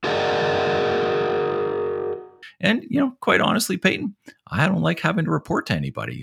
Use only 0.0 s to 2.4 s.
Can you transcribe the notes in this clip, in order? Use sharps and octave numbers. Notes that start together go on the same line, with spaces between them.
F#4 G#4 A#4 D5 D#5 F#5